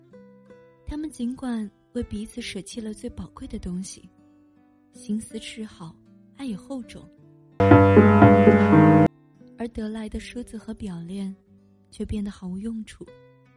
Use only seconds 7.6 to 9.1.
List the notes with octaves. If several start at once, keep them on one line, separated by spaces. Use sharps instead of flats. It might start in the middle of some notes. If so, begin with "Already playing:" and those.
Already playing: G2
G2
G#3
G2
G#3
D#3